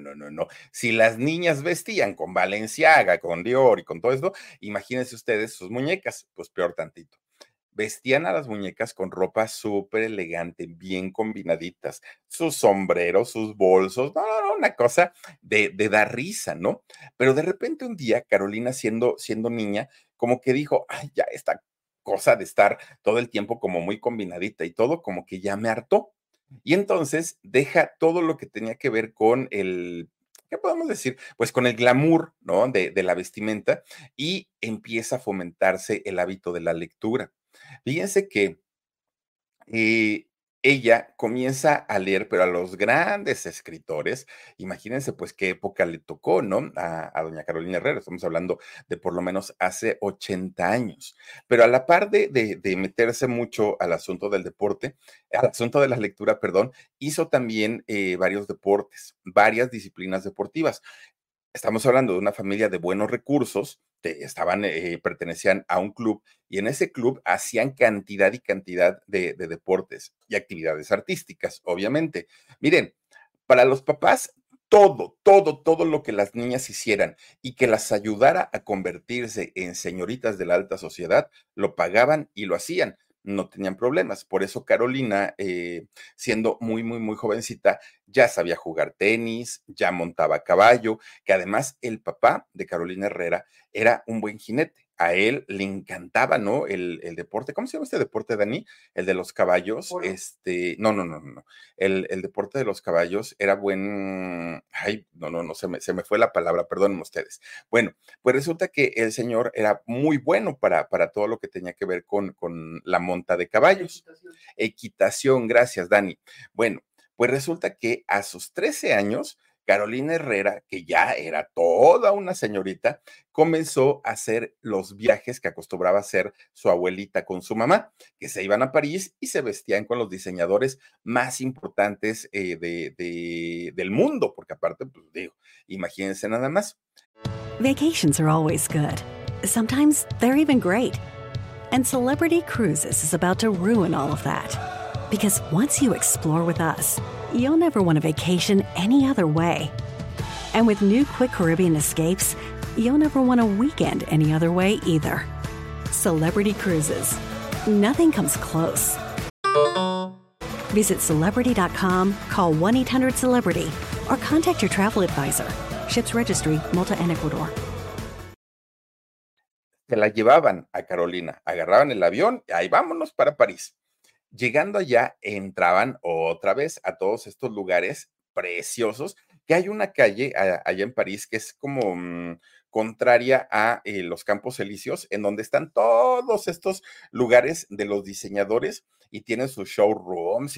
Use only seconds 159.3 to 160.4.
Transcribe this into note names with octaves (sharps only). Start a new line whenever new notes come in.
G4
D3
F4
F#3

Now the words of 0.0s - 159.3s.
no, no, no. Si las niñas vestían con Valenciaga, con Dior y con todo esto, imagínense ustedes sus muñecas, pues peor tantito. Vestían a las muñecas con ropa súper elegante, bien combinaditas, sus sombreros, sus bolsos, no, no, no, una cosa de, de dar risa, ¿no? Pero de repente un día, Carolina, siendo, siendo niña, como que dijo, ay, ya esta cosa de estar todo el tiempo como muy combinadita y todo, como que ya me hartó y entonces deja todo lo que tenía que ver con el, ¿qué podemos decir? Pues con el glamour, ¿no? De, la vestimenta y empieza a fomentarse el hábito de la lectura. Fíjense que eh, ella comienza a leer, pero a los grandes escritores, imagínense pues qué época le tocó, ¿no? A, doña Carolina Herrera, estamos hablando de por lo menos hace 80 años, pero a la par de, de, meterse mucho al asunto del deporte, al asunto de la lectura, perdón, hizo también eh, varios deportes, varias disciplinas deportivas. Estamos hablando de una familia de buenos recursos, estaban, eh, pertenecían a un club y en ese club hacían cantidad y cantidad de, de deportes y actividades artísticas, obviamente. Miren, para los papás, todo, todo, todo lo que las niñas hicieran y que las ayudara a convertirse en señoritas de la alta sociedad, lo pagaban y lo hacían. no tenían problemas. Por eso Carolina, eh, siendo muy, muy, muy jovencita, ya sabía jugar tenis, ya montaba caballo, que además el papá de Carolina Herrera era un buen jinete a él le encantaba, ¿no? El, deporte, ¿cómo se llama este deporte, Dani? El de los caballos. Este, no, no, no, no. El, el, deporte de los caballos era buen. Ay, no, no, no, se me, se me fue la palabra, perdonen ustedes. Bueno, pues resulta que el señor era muy bueno para, para todo lo que tenía que ver con, con la monta de caballos. Equitación. Equitación, gracias, Dani. Bueno, pues resulta que a sus 13 años Carolina Herrera, que ya era toda una señorita, comenzó a hacer los viajes que acostumbraba hacer su abuelita con su mamá, que se iban a París y se vestían con los diseñadores más importantes eh, de, del mundo, porque aparte, pues digo, imagínense nada más. Vacations are always good. Sometimes they're even great. And Celebrity Cruises is about to ruin all of that. Because once you explore with us, you'll never want a vacation any other way. And with new Quick Caribbean escapes, you'll never want a weekend any other way either. Celebrity Cruises. Nothing comes close.